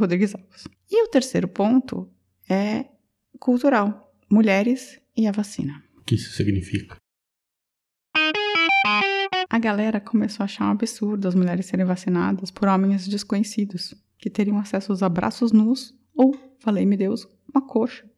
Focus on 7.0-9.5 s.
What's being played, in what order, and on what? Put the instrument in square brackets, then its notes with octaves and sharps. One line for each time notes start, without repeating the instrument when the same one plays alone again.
[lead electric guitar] D#4
G#4
E4
G5
G#3
G4
F#4